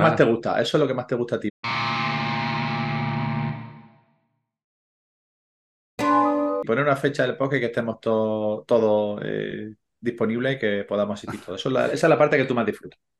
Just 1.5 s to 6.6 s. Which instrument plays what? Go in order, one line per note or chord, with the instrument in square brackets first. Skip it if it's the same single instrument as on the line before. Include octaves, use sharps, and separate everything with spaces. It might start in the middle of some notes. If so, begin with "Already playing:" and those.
[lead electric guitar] D2 A#2
[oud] B3 D4 [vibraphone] D5 C6
[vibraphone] G#5
D5 D#6
B4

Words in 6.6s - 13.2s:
Poner una fecha del podcast que estemos todos. Todo, eh, disponible y que podamos asistir todos. Eso esa es la parte que tú más disfrutas.